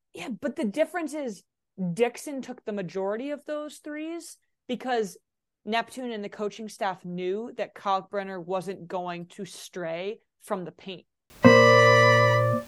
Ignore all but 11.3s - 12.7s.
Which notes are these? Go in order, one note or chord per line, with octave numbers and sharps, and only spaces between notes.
A#2 A#3 C5 D5 B5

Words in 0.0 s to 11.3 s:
Yeah, but the difference is Dixon took the majority of those threes because Neptune and the coaching staff knew that Kalkbrenner wasn't going to stray from the paint.